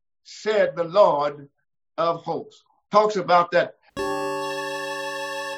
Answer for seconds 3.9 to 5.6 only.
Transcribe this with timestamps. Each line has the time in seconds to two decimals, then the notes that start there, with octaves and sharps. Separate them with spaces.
3.97 D4 G4 C#5 A5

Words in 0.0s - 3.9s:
said the Lord of hosts. Talks about that